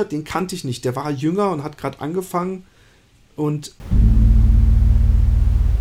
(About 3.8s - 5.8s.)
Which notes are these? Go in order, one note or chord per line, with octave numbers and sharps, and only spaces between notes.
D1 G#1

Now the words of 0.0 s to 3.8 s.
den kannte ich nicht. Der war jünger und hat gerade angefangen. Und